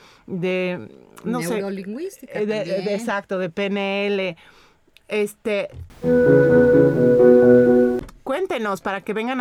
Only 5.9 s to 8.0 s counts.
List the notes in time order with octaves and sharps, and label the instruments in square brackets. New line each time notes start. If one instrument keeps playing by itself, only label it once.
[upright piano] E2 [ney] B4
[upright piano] C#3 E3 C#4
E2
C#3 E3 C#4
[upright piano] B2 [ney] B4
[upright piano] B3 F#4
B2
B3 F#4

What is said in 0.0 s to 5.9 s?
de no sé, Neurolingüística eh, de- exacto, de PNL. Este,